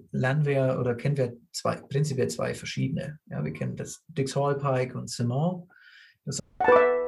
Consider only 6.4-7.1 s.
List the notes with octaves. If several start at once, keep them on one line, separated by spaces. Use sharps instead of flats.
B4 E5 F#5 A5 D6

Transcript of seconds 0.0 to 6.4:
lernen wir oder kennen wir zwei, prinzipiell zwei verschiedene. Ja, wir kennen das Dix-Hall-Pike und Simon. Das